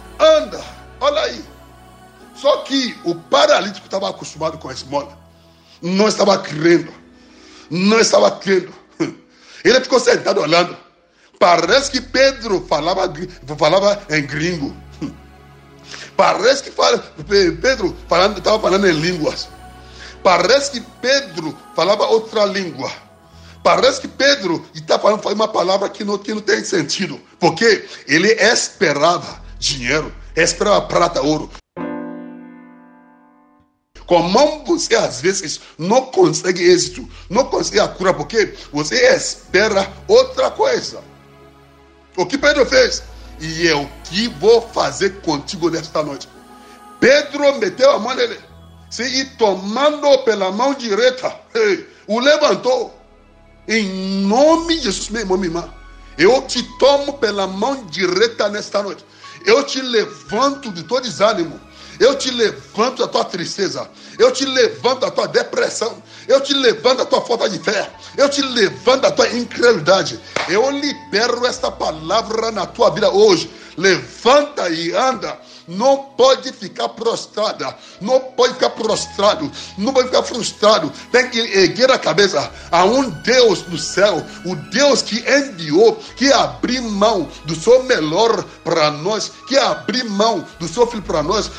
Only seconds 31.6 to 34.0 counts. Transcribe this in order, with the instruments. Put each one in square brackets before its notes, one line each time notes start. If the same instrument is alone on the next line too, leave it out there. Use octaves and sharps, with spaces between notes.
[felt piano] F3 B3 D4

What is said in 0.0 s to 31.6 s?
anda, olha aí. Só que o paralítico estava acostumado com a esmola. Não estava crendo. Não estava crendo. Ele ficou sentado olhando. Parece que Pedro falava, falava em gringo. Parece que fala, Pedro falando, estava falando em línguas. Parece que Pedro falava outra língua. Parece que Pedro está falando uma palavra que não, que não tem sentido. Porque ele esperava dinheiro espera prata, ouro.